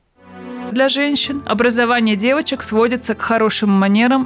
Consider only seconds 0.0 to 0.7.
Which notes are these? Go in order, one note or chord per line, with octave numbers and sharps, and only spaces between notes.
F#2 F#3 B3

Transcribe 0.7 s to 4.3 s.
для женщин, образование девочек сводится к хорошим манерам